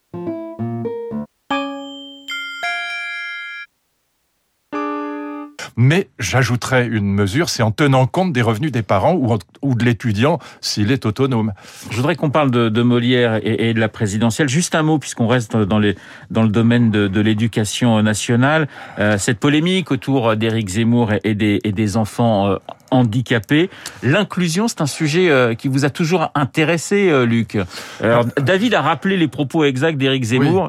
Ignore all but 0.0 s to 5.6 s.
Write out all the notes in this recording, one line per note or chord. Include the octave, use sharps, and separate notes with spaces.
F3
E4
A#2
A#4
D2
C#4 G#5 D6 G7
F6 C7 G7
F5 G#6 C7 D7
D7
D4 G#4 D6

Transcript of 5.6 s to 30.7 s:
Mais j'ajouterais une mesure, c'est en tenant compte des revenus des parents ou, ou de l'étudiant s'il est autonome. Je voudrais qu'on parle de, de Molière et, et, de la présidentielle. Juste un mot, puisqu'on reste dans, les, dans le domaine de, de l'éducation nationale. Euh, cette polémique autour d'Éric Zemmour et des, et des enfants euh, handicapés. L'inclusion, c'est un sujet euh, qui vous a toujours intéressé, euh, Luc. Alors, David a rappelé les propos exacts d'Éric Zemmour.